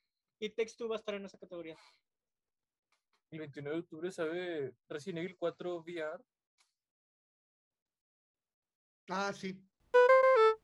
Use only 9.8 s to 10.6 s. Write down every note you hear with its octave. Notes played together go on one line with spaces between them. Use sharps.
B4
C5
C5
A4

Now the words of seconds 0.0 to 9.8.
Y Text 2 va a estar en esa categoría. El 29 de octubre sabe Resident Evil 4 VR, Ah, sí.